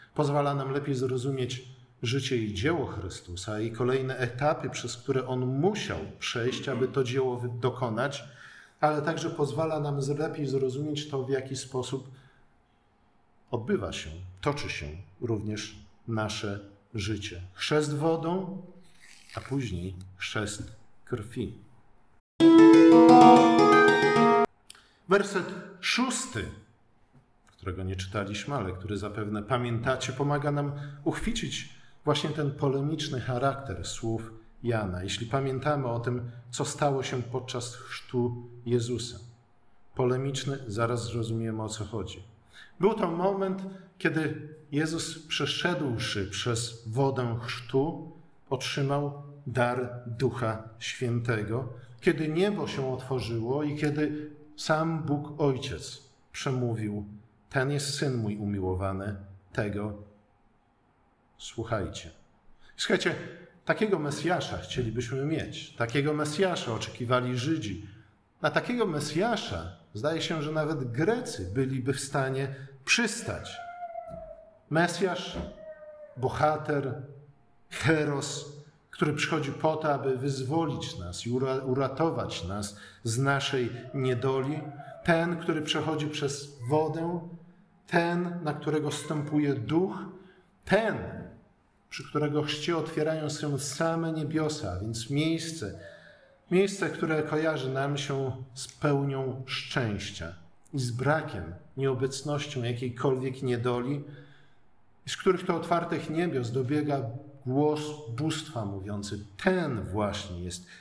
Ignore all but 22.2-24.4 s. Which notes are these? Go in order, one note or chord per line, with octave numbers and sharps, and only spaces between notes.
E4
A4
B4
A#3
B3
A#3
D5
G#4
G5
A#5
G#4
A#3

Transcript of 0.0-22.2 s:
pozwala nam lepiej zrozumieć życie i dzieło Chrystusa i kolejne etapy, przez które on musiał przejść, aby to dzieło dokonać, ale także pozwala nam lepiej zrozumieć to, w jaki sposób odbywa się, toczy się również nasze życie. Chrzest wodą, a później chrzest krwi.